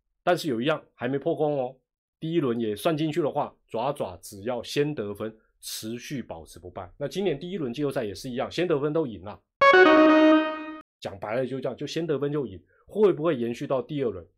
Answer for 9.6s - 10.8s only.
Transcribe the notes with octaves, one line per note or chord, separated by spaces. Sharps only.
C#5
F#4
D#4
D#4
D#4